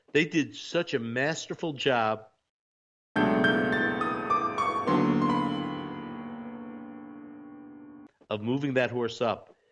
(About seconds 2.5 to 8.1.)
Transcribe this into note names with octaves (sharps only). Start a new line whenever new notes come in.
C#2 B2 F#3 A3 D4 G6
G6
A6
D#6
D6
C#6
D#2 D3 F#3 B3 C6
C6
B5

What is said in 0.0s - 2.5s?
They did such a masterful job